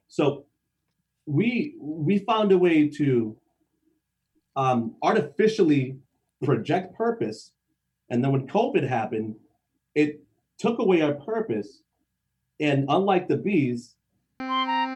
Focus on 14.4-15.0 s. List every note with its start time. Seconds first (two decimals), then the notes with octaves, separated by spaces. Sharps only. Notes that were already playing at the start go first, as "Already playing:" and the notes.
Already playing: C4
14.49 C6
14.67 A#5